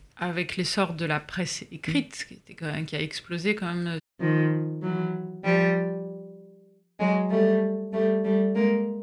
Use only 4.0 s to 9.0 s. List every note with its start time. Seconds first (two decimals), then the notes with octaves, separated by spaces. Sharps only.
4.20 D#3 F3
4.82 E3 F#3
5.44 F3 G3
7.00 F#3 G#3
7.31 G3 A3
7.93 G3 A3
8.24 G3 A3
8.55 G#3 A#3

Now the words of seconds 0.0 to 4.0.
avec l'essor de la presse écrite, qui, était quand même- qui a explosé quand même